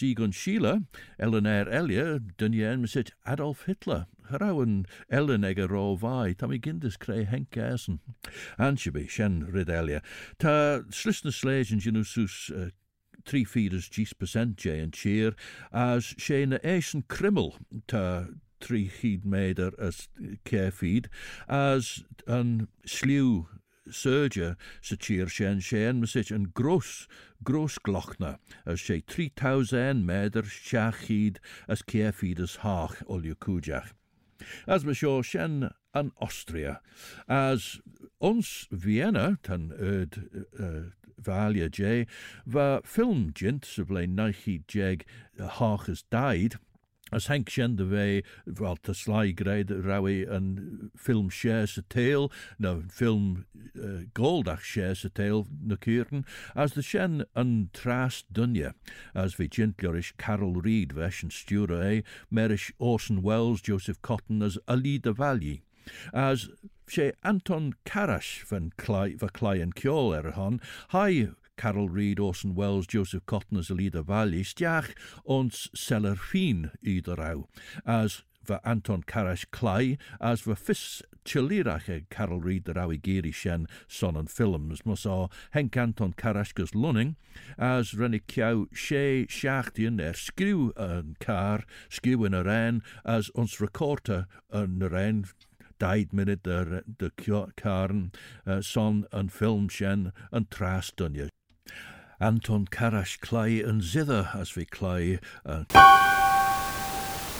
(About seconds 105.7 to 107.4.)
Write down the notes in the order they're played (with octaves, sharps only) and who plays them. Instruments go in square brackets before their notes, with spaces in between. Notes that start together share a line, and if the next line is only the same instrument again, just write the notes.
[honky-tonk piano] G5 C#6 F#6